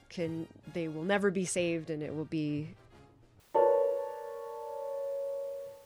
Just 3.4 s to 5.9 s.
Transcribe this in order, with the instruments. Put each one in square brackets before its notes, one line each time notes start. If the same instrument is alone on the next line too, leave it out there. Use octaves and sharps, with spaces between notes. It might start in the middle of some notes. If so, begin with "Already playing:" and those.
[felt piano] A#4 B4 C#5 D5 A5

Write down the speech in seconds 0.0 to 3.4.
can, they will never be saved and it will be